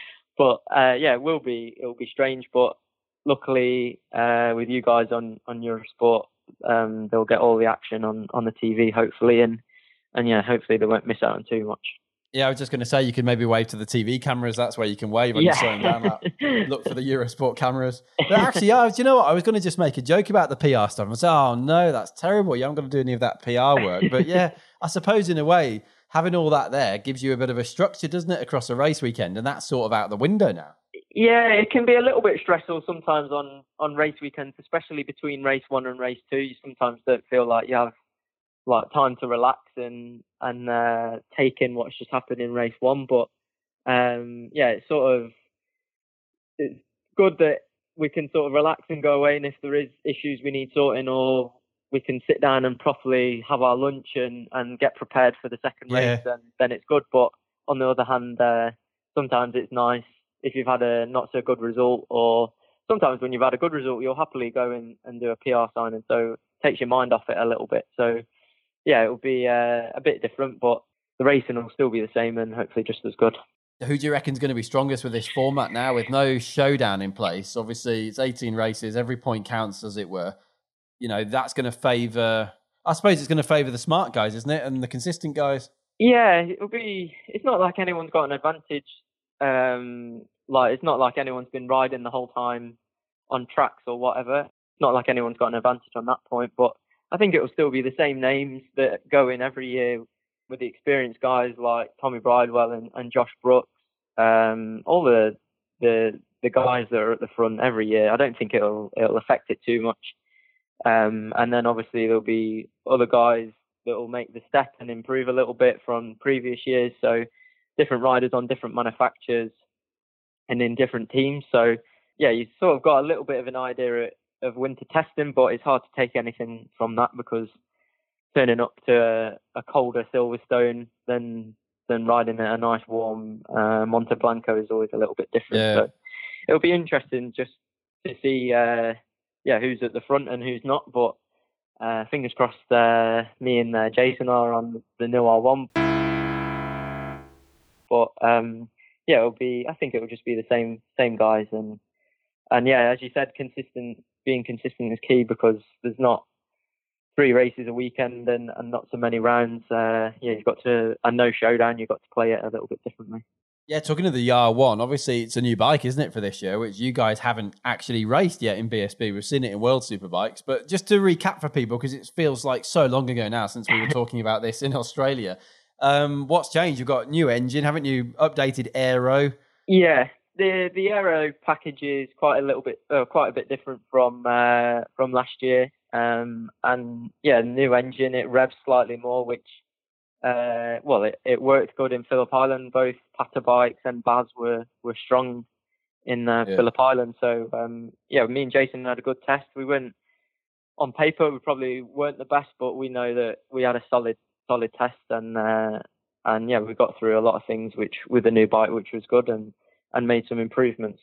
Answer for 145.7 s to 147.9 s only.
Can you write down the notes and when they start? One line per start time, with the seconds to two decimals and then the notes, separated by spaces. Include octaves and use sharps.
145.76 C#2 E4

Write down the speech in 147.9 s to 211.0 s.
But um, yeah, it'll be. I think it will just be the same same guys and and yeah, as you said, consistent being consistent is key because there's not three races a weekend and, and not so many rounds. Uh, yeah, you've got to and no showdown. You've got to play it a little bit differently. Yeah, talking to the R1, obviously it's a new bike, isn't it, for this year, which you guys haven't actually raced yet in BSB. We've seen it in World Superbikes. But just to recap for people, because it feels like so long ago now since we were talking about this in Australia, um, what's changed? You've got new engine, haven't you? Updated aero. Yeah, the the aero package is quite a little bit, uh, quite a bit different from uh, from last year. Um, and yeah, new engine, it revs slightly more, which uh, well, it, it worked good in Phillip Island. Both Pata bikes and Baz were were strong in uh, yeah. Phillip Island. So um, yeah, me and Jason had a good test. We weren't on paper, we probably weren't the best, but we know that we had a solid solid test, and uh, and yeah, we got through a lot of things which with a new bike, which was good, and and made some improvements.